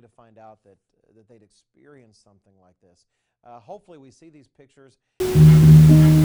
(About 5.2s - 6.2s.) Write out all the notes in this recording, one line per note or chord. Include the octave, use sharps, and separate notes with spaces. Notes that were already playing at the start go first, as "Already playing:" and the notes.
Already playing: F#4
D#2
D#2
D#4